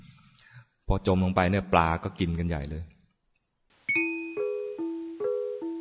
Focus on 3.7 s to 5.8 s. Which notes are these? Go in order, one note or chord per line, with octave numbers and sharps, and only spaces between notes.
C#7
E4 D#7
G#4 B4
E4
G#4 B4
E4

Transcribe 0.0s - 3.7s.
พอจมลงไปเนี่ยปลาก็กินกันใหญ่เลย